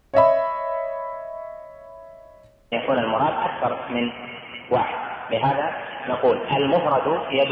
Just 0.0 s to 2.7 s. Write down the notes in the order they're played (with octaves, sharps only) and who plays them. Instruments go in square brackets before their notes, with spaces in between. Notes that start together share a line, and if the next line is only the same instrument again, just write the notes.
[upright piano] C#5 D#5 E5 B5